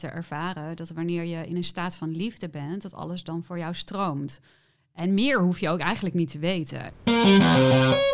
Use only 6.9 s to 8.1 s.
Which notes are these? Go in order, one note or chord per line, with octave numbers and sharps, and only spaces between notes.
A#3
G3
E2
C3
C3
C#5